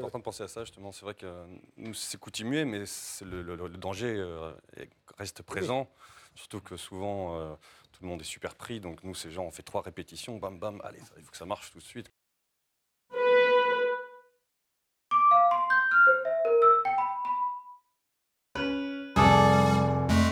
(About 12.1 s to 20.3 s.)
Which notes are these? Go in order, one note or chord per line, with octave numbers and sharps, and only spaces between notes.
B4
D6
F5
C6
G6
F6
C5
E5
A#4
E6
G5
B5
B5
C#4 B4
F1 G3 G#4 A4 D5
F2 G#3 A3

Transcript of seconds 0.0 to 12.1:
Euh, en train de penser à ça justement. C'est vrai que nous c'est coutumier, mais c'est le, le- le danger euh, est- reste présent. Surtout que souvent euh, tout le monde est super pris. Donc nous ces gens on fait trois répétitions, bam bam, allez, il faut que ça marche tout de suite.